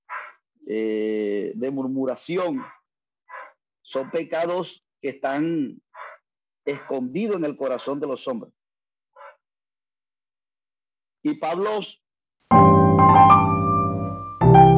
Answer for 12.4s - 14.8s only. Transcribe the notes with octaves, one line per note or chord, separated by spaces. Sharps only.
A1 G2 E3 G3 G5 C6
G5 C6
A5
G5 C6
A5 D6
C2 C3 E3 A5
G5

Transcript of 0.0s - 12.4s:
eh, de murmuración, son pecados que están escondidos en el corazón de los hombres. Y Pablo